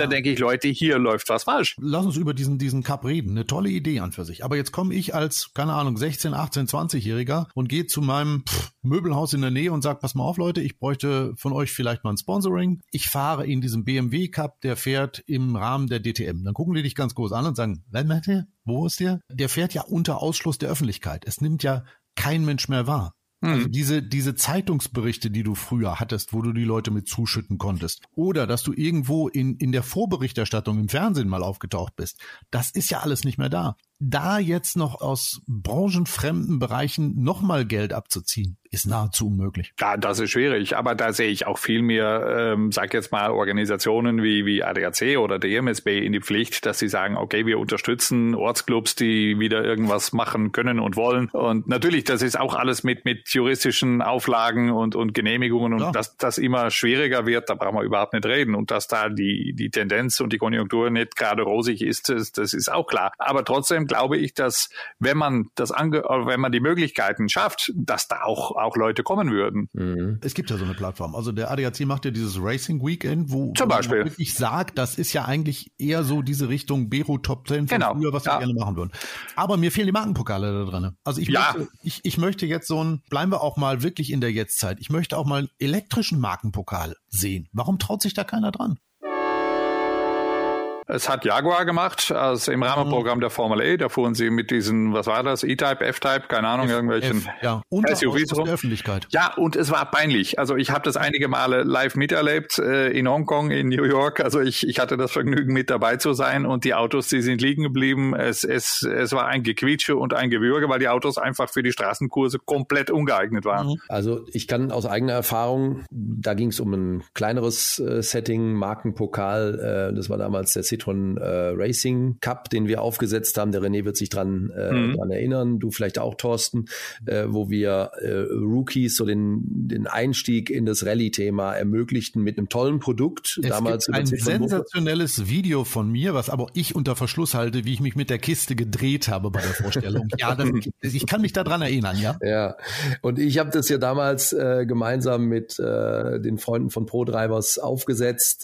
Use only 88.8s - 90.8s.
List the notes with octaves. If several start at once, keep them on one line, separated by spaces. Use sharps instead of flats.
D4 E4 F#4 A4 C#5 D5